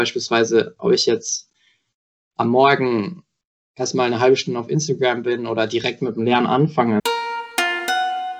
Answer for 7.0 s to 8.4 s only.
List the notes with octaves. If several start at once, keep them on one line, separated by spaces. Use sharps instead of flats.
A#4
F4
F#5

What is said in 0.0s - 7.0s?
beispielsweise, ob ich jetzt am Morgen erstmal eine halbe Stunde auf Instagram bin oder direkt mit dem Lernen anfange